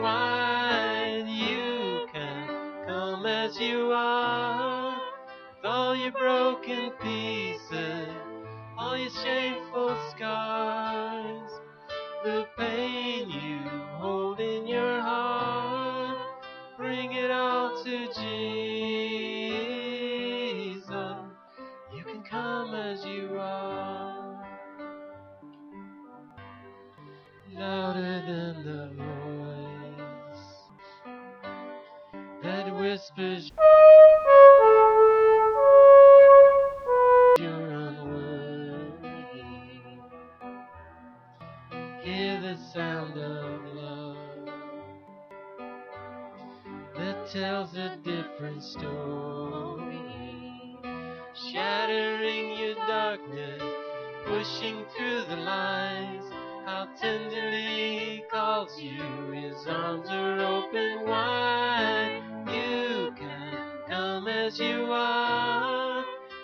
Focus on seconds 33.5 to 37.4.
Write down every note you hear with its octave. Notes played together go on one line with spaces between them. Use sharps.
D#5
C#5
A4
A4
C#5
B4